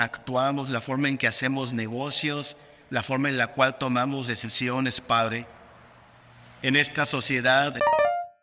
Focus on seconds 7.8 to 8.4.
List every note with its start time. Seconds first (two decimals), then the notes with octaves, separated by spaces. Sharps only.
7.81 D5
7.87 A#5
7.93 D#5
7.99 D5
8.05 F5